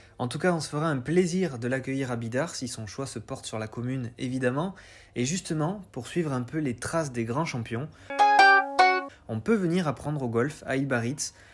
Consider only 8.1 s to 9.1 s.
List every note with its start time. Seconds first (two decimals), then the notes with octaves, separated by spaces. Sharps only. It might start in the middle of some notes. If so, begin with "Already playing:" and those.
Already playing: C#4
8.19 G#4 G#5
8.39 G4 G5
8.79 F#4 F#5